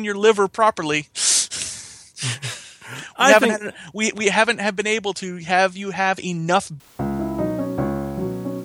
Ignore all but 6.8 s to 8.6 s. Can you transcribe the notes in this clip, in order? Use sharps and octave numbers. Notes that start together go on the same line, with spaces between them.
C#2
E4
B2 F#3 D#4
C#4
C#2 C#4
B2 F#3
C#4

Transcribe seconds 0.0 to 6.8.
your liver properly we I haven't think- had, we we haven't have been able to have you have enough